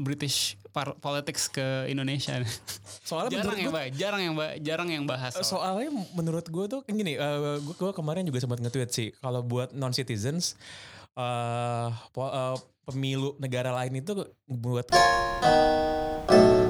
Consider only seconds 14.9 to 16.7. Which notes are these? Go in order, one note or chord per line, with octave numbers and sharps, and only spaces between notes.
F4 A#4 C#5 G#5
D#3 B3
B1 A2 A4